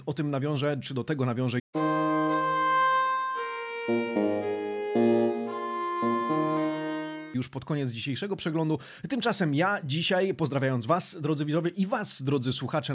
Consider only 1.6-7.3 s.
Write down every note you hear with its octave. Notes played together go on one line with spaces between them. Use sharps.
D#3 C5
C5
A#4
A#2
G#2
G#4
A#2
F4
A#2
D#3
D#4